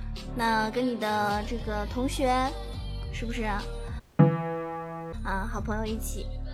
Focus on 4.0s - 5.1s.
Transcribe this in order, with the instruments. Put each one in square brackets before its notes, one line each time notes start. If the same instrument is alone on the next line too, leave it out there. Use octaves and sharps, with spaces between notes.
[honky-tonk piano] E3